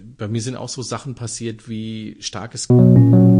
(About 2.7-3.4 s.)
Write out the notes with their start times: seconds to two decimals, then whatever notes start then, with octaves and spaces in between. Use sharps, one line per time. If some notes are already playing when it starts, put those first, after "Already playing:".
Already playing: B2
2.79 F#3
2.96 A#2 C#4
3.13 F#3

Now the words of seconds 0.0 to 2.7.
bei mir sind auch so Sachen passiert wie starkes